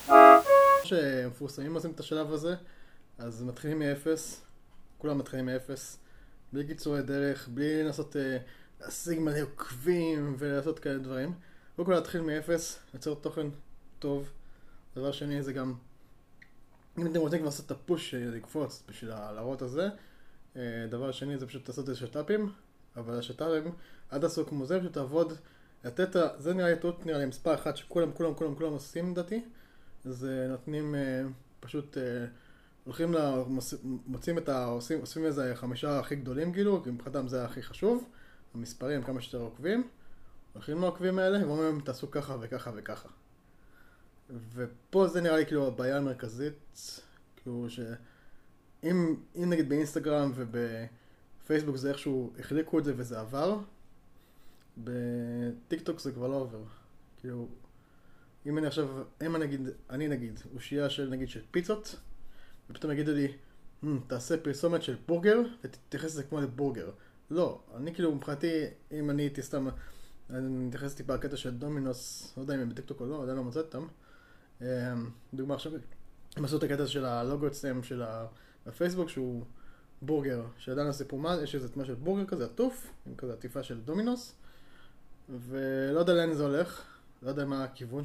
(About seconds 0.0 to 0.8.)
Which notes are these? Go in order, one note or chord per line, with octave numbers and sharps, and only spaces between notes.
C#4 E4 G#4 F5 D6 D#6
C#5